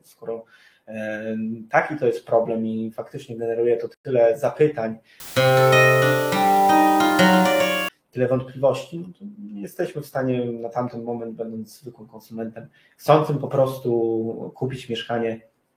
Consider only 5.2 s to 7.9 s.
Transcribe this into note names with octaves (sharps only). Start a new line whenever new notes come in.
C3
A4
D#5
D4
G3
D#4
F4
F#3
F4
D5
C#5